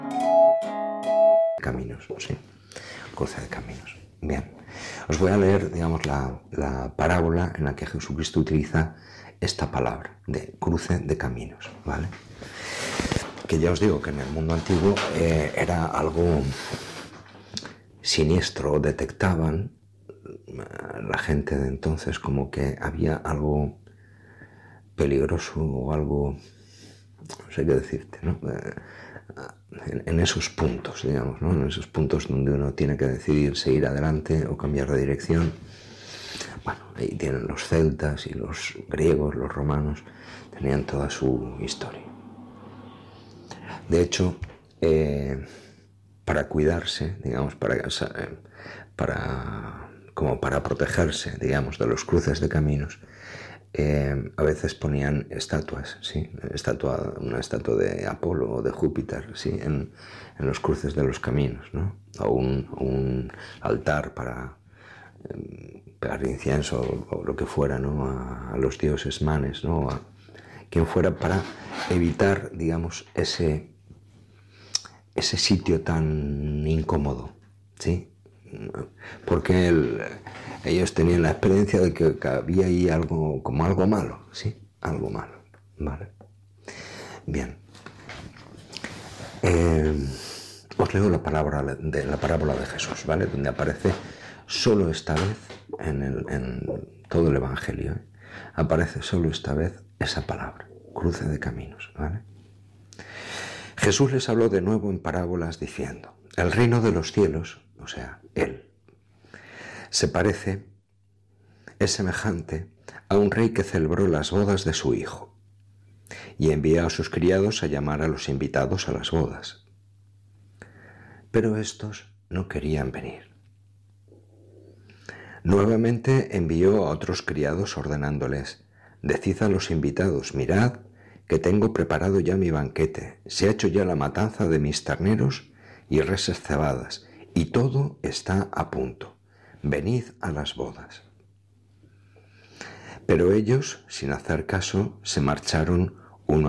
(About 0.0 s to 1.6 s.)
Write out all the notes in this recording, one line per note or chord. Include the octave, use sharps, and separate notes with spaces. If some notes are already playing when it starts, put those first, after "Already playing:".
Already playing: E2 C#3 G#3 C#4
F#5
E5 G#5
G#2 G#3 C#4
E5 G#5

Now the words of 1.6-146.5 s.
caminos, ¿sí? Cruce de caminos. Bien, os voy a leer, digamos, la, parábola en la que Jesucristo utiliza esta palabra de cruce de caminos, ¿vale? Que ya os digo que en el mundo antiguo eh, era algo siniestro, detectaban la gente de entonces como que había algo peligroso o algo, no sé qué decirte, ¿no? Eh, en, esos puntos, digamos, ¿no? en esos puntos donde uno tiene que decidir seguir adelante o cambiar de dirección. Bueno, ahí tienen los celtas y los griegos, los romanos, tenían toda su historia. De hecho, eh, para cuidarse, digamos, para, eh, para como para protegerse, digamos, de los cruces de caminos, eh, a veces ponían estatuas, ¿sí? Estatua, una estatua de Apolo o de Júpiter, ¿sí? En, los cruces de los caminos, ¿no? O un, altar para eh, pegar incienso o, lo que fuera, ¿no? A, los dioses manes, ¿no? A quien fuera para evitar, digamos, ese, ese sitio tan incómodo, ¿sí? Porque ellos tenían la experiencia de que, había ahí algo como algo malo, sí, algo malo, vale. Bien. Eh, os leo la palabra de la parábola de Jesús, ¿vale? Donde aparece solo esta vez en, todo el Evangelio, ¿eh? aparece solo esta vez esa palabra, cruce de caminos. Jesús les habló de nuevo en parábolas diciendo, el reino de los cielos o sea, Él. Se parece, es semejante a un rey que celebró las bodas de su hijo y envió a sus criados a llamar a los invitados a las bodas. Pero estos no querían venir. Nuevamente envió a otros criados ordenándoles, Decid a los invitados, mirad, que tengo preparado ya mi banquete, se ha hecho ya la matanza de mis terneros y reses cebadas, y todo está a punto. Venid a las bodas. Pero ellos, sin hacer caso, se marcharon uno